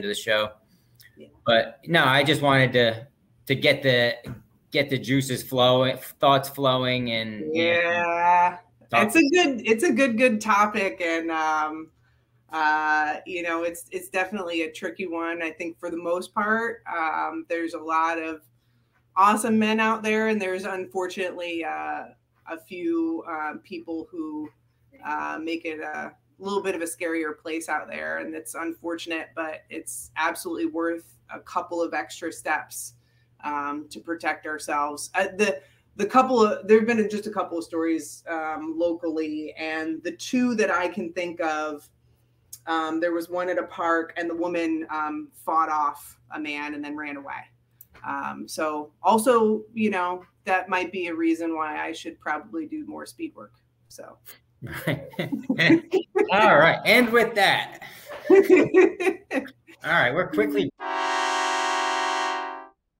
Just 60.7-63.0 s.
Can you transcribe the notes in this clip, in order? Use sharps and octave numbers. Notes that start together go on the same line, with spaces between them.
C#4 E4 F#4 G4 A#5 C6